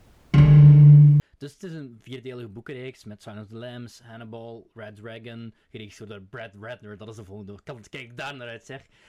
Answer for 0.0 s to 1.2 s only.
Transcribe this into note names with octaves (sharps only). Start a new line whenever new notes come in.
D3 D#3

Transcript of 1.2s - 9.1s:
dus het is een vierdelige boekenreeks met Silence of the Lambs, Hannibal, Red Dragon, geregisseerd door Brad Ratner, dat is de volgende. Ik kan- Kijk daar naar uit, zeg.